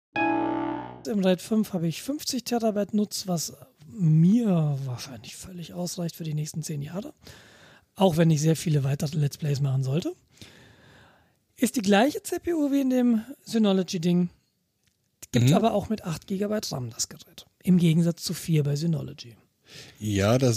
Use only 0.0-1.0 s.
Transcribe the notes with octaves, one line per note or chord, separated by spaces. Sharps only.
B1 D4 E4 G#5